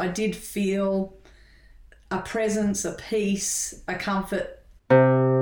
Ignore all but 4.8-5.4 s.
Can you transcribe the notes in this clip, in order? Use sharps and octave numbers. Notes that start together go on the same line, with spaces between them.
C3